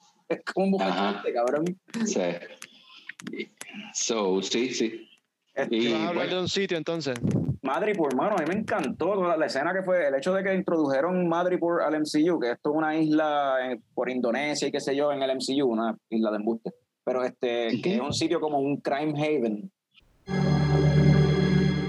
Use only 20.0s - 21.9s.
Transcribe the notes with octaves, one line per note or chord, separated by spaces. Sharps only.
D#2 D3 F#3 G4 G#6 C7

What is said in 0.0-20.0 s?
Es como un bocachante, cabrón. Sí. So, sí, sí. Este, Y- Vas a hablar bueno. de un sitio entonces. Madripoor, hermano, a mí me encantó toda la escena que fue, el hecho de que introdujeron Madripoor al MCU, que esto es una isla en- por Indonesia y qué sé yo, en el MCU, una isla de embuste, pero este, que es un sitio como un crime haven